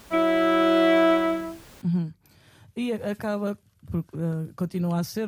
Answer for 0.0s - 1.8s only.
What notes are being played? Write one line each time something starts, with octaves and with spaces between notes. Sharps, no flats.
F#3 E4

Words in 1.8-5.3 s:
Uhum. E acaba por uh, continuar a ser.